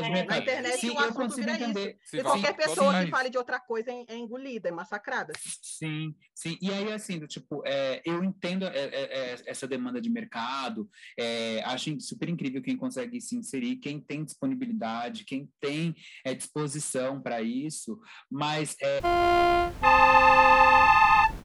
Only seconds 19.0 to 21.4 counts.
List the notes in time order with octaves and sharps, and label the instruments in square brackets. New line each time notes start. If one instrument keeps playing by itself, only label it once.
[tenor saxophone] F4
[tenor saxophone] C4 [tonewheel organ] G#5 C6 D#6 [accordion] A5